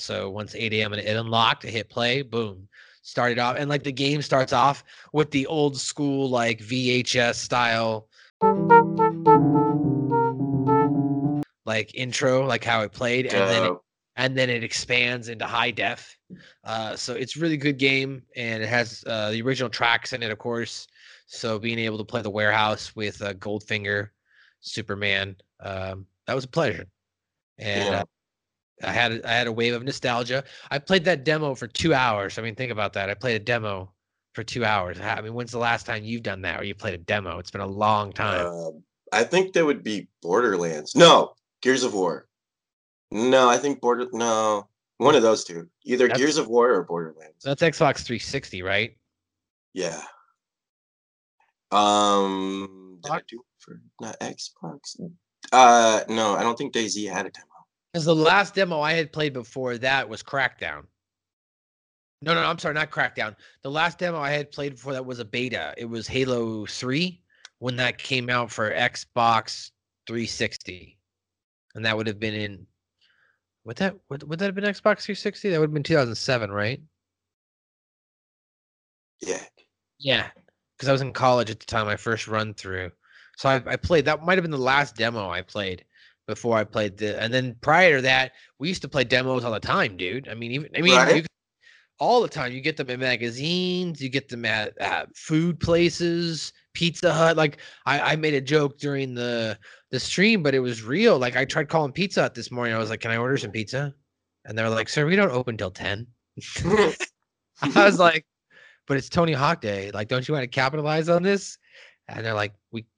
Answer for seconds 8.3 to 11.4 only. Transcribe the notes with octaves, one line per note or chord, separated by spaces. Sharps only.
G3 A4
E3
A#4
A4
D#3 A4
C#3
D3
D#3 A4
D3
C3
A#4
C#3
C3
C#3 A4
D3
C#3
D3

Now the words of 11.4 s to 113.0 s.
like intro, like how it played, and then it and then it expands into high def. Uh, so it's really good game, and it has uh, the original tracks in it, of course. So being able to play the warehouse with uh, Goldfinger, Superman, um, that was a pleasure. And Yeah. I had I had a wave of nostalgia. I played that demo for two hours. I mean, think about that. I played a demo for two hours. I mean, when's the last time you've done that, or you played a demo? It's been a long time. Uh, I think that would be Borderlands. No, Gears of War. No, I think Border. No, one of those two. Either That's- Gears of War or Borderlands. That's Xbox 360, right? Yeah. Um, did I do it for not Xbox? Uh, no, I don't think Daisy had a demo. Because the last demo I had played before that was Crackdown. No, no, I'm sorry, not Crackdown. The last demo I had played before that was a beta. It was Halo 3 when that came out for Xbox 360. And that would have been in would that would, would that have been Xbox 360? That would have been 2007, right? Yeah. Yeah. Because I was in college at the time, my first run through. So I, I played that might have been the last demo I played before I played the and then prior to that, we used to play demos all the time, dude. I mean, even I mean Right. you, all the time. You get them in magazines, you get them at, at food places, Pizza Hut. Like I, I made a joke during the the stream, but it was real. Like I tried calling Pizza Hut this morning. I was like, Can I order some pizza? And they were like, Sir, we don't open till 10. I was like, but it's Tony Hawk Day. Like, don't you want to capitalize on this? And they're like, we.